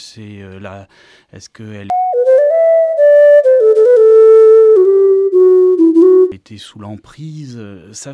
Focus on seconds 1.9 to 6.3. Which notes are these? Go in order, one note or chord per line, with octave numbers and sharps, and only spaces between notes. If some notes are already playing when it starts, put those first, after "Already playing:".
Already playing: F#5
B4
C5
D5
E5
D5
C5
A4
A4
B4
A4
F#4
G4
F#4
E4
E4
F#4